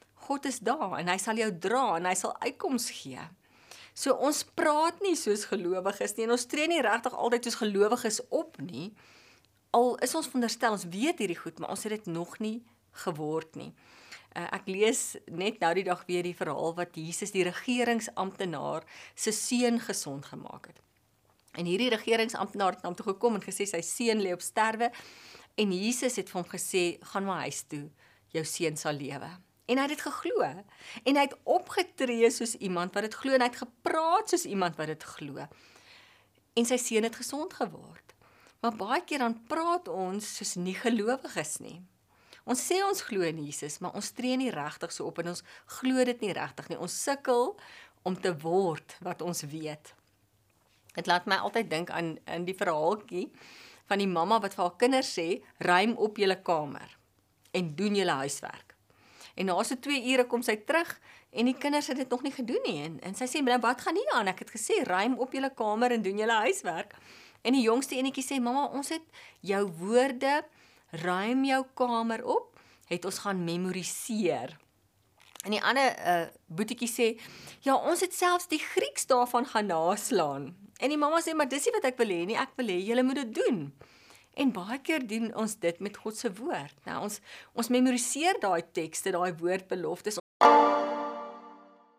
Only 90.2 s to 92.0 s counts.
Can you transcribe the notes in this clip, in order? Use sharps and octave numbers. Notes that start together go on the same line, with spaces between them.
G3 A#3 D4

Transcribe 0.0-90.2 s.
God is daar en hy sal jou dra en hy sal uitkoms gee. So ons praat nie soos gelowiges nie en ons tree nie regtig altyd soos gelowiges op nie. Al is ons veronderstel ons weet hierdie goed maar ons het dit nog nie geword nie. Uh, ek lees net nou die dag weer die verhaal wat Jesus die regeringsamptenaar se seun gesond gemaak het. En hierdie regeringsamptenaar het na hom toe gekom en gesê sy seun lê op sterwe en Jesus het vir hom gesê gaan maar huis toe, jou seun sal lewe. En hy het dit geglo en hy het opgetree soos iemand wat dit glo en hy het gepraat soos iemand wat dit glo. En sy seun het gesond geword. Maar baie keer dan praat ons soos nie gelowiges nie. Ons sê ons glo in Jesus, maar ons tree nie regtig so op en ons glo dit nie regtig nie. Ons sukkel om te word wat ons weet. Dit laat my altyd dink aan in die verhaaltjie van die mamma wat vir haar kinders sê: "Ruim op julle kamer en doen julle huiswerk." En na so 2 ure kom sy terug en die kinders het dit nog nie gedoen nie en, en sy sê: "Maar wat gaan nie aan? Ek het gesê ruim op julle kamer en doen julle huiswerk." En die jongste enetjie sê: "Mamma, ons het jou woorde ruim jou kamer op, het ons gaan memoriseer." En die ander uh boetiekie sê: "Ja, ons het selfs die Grieks daarvan gaan naslaan." En die mamma sê: "Maar dis nie wat ek wil hê nie, ek wil hê julle moet dit doen." En baie keer doen ons dit met God se woord. Nou ons ons memoriseer daai tekste, daai woordbeloftes.